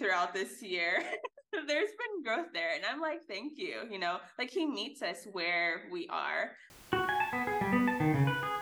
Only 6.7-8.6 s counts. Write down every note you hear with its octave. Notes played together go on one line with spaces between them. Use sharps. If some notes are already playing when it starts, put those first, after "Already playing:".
F#4
G#5
A5
B3
G#4
G3
B3
A5
D#3
C#3
B4
G#4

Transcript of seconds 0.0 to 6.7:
throughout this year, there's been growth there. And I'm like, thank you. You know, like he meets us where we are.